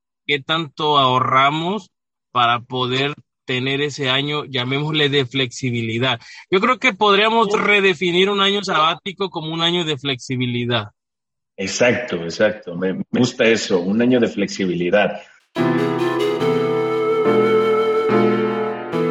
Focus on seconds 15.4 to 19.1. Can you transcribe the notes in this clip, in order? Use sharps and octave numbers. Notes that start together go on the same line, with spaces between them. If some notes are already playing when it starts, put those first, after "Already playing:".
C3 E3 B3 E4 F4
G#4
F4
G#4
C3 E3 B3 E4 A4
B2 G#3 D4 F4
B2 G#3 D4 F4
E3 B3 A4